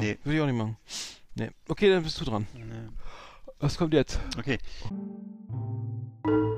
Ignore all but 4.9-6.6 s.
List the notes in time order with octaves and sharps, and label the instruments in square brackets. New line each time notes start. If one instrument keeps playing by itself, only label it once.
[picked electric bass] G3 A3
A2 C3
[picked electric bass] G#1 A2 [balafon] D#4 A4